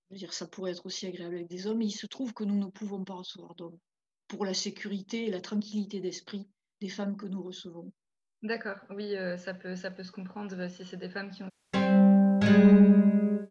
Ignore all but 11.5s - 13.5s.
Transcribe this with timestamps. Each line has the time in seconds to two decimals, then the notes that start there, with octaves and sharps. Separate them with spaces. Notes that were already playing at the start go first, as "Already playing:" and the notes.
11.73 G3 C4
12.41 G3 G#3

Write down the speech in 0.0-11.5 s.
dire, ça pourrait être aussi agréable avec des hommes, mais il se trouve que nous ne pouvons pas recevoir d'hommes pour la sécurité et la tranquillité d'esprit des femmes que nous recevons. D'accord, oui, euh, ça, peut, ça peut se comprendre si c'est des femmes qui ont